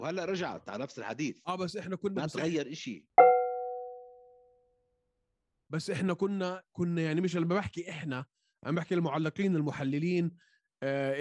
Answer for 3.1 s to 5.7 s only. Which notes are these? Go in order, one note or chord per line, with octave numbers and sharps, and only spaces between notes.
B4 F#5